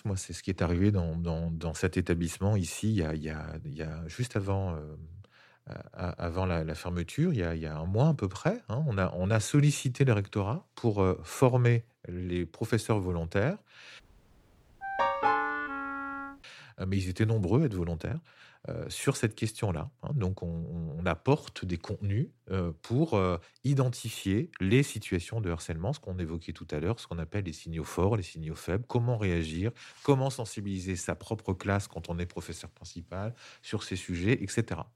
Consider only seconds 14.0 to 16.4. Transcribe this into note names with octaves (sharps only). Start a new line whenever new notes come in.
G5
C#5 A#5 D6
D4 A4 G#5 C6
C#4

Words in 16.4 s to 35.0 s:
mais ils étaient nombreux à être volontaires, euh, sur cette question-là. hein. Donc, on, apporte des contenus euh, pour euh, identifier les situations de harcèlement, ce qu'on évoquait tout à l'heure, ce qu'on appelle les signaux forts, les signaux faibles, comment réagir, comment sensibiliser sa propre classe quand on est professeur principal sur ces sujets, etc.